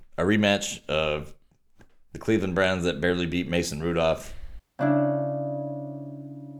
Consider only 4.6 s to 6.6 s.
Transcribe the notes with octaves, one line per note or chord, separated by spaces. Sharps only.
C#3 D4 E4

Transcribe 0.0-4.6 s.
a rematch of the Cleveland Browns that barely beat Mason Rudolph